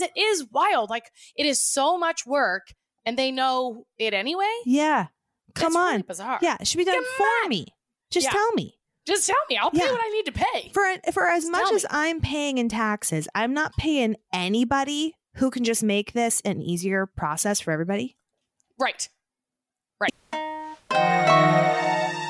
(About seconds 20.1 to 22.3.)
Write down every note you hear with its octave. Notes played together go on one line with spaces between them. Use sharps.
D#4
D#3 F3 C5 D#5 F#5 G5 A#6
E5 C#6
A5 A#5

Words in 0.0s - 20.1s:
it is wild. Like it is so much work, and they know it anyway. yeah come It's on really bizarre. yeah it should be done Come for on. me just Yeah. tell me just tell me. I'll pay Yeah. what I need to pay. for for as Just much as. I'm paying in taxes, I'm not paying anybody who can just make this an easier process for everybody. Right. Right.